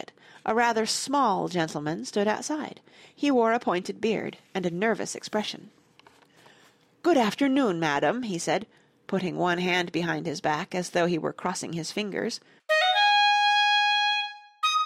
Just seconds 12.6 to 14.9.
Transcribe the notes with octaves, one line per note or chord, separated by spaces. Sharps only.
D#5
F#5
G#5
D#6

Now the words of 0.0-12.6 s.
it. A rather small gentleman stood outside. He wore a pointed beard and a nervous expression. Good afternoon, madam, he said putting one hand behind his back as though he were crossing his fingers,